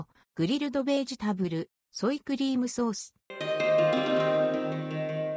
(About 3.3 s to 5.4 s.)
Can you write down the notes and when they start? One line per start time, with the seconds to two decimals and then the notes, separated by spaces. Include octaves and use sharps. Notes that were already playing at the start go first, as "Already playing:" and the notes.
Already playing: G3 C5
3.40 D#3 D#5
3.60 A#3 C5
3.78 D#3 F4
3.93 G3 C4
4.06 D#4
4.16 D#3 C4
4.34 D#3
4.54 D#3
4.72 D#3
4.91 D#3
5.09 D#3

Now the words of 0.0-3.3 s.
グリルドベージタブル、ソイクリームソース、